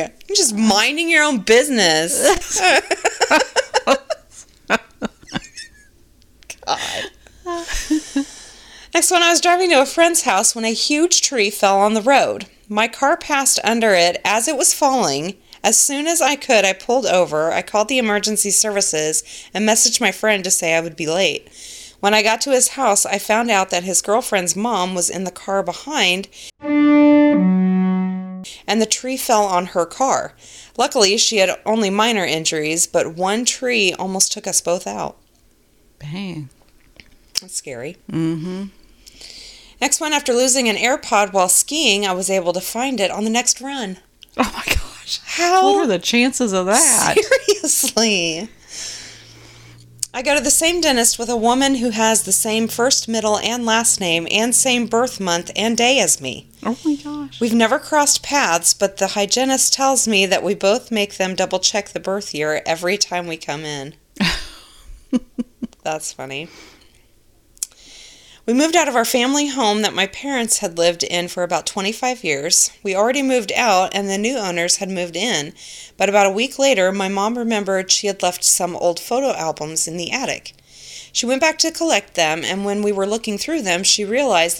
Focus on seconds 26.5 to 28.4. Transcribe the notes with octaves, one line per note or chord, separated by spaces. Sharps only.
D4
F#3